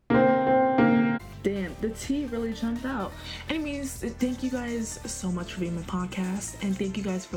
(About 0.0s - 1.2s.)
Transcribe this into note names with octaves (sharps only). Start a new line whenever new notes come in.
A#3
C4
C4
A#3